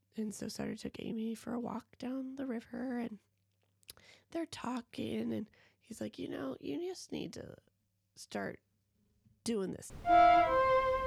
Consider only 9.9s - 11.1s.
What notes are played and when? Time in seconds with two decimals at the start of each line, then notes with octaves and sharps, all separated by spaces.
10.06 E4 F5
10.47 C5